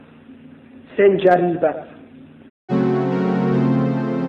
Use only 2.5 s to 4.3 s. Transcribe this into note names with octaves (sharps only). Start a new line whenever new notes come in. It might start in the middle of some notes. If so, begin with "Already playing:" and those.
C#3 F#3 A3 C4 F#4
A#4
C#3 F3 A3 C4 C5